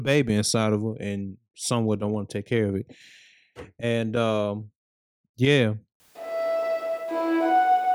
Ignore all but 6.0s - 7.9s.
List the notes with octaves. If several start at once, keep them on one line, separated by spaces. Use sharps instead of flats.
E5
E4
F#5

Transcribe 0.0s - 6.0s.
baby inside of her and someone don't want to take care of it. And um yeah,